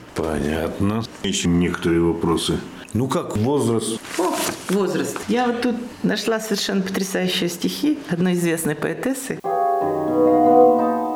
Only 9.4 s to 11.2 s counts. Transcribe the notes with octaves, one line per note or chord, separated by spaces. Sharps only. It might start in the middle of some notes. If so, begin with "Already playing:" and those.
G4 G#4 C#5 F5
F#2 D#3
B2
D#5 F5 F#5
A#2 B3 E5
D#4 A5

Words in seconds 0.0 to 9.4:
Понятно. Еще некоторые вопросы. Ну как возраст? О, возраст. Я вот тут нашла совершенно потрясающие стихи одной известной поэтессы.